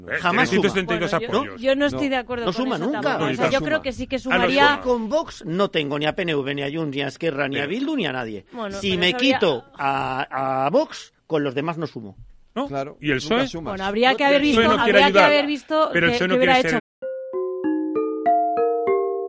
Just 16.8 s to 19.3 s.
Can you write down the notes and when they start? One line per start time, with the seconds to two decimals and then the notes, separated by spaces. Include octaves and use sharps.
17.02 C5
17.33 F#4
17.64 D#4
17.96 A4
18.26 F5
18.57 A#4
18.87 G4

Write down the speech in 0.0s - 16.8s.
Jamás yo, no estoy de acuerdo. No suma nunca. Yo creo que sí que sumaría con Vox. No no tengo ni a PNV, ni a Junts, ni a Esquerra, ni a Bildu, ni a nadie. Si me quito a Vox, con los demás no sumo. ¿no? Claro. Y el PSOE. Bueno, habría que haber visto, no habría que haber visto pero que, no hubiera hecho